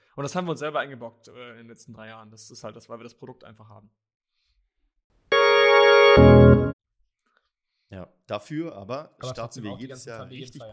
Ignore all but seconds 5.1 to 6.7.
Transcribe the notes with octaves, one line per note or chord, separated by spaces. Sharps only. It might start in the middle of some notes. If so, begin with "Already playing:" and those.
G#4 A#4 C#5 C#6
E2 B2 G#3 C#4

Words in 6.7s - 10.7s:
Ja, dafür aber, Aber starten wir jedes Jahr Familien richtig feiern.